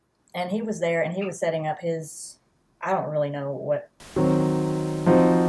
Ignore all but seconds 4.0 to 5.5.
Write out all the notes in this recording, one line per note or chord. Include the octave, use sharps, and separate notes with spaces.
D#3 F#3 C4
F3 C4 D#4 F#4